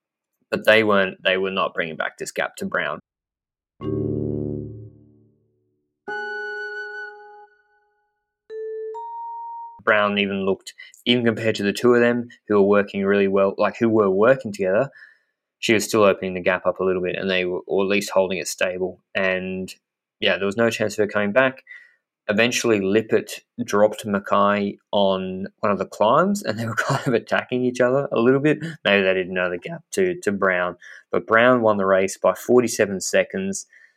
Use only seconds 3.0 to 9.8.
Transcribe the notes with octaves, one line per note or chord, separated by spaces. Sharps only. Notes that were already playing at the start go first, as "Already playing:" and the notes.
D2 A2 D#4 G4
G#4 F#6
A4
A#5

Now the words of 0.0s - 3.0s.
but they weren't. They were not bringing back this gap to Brown.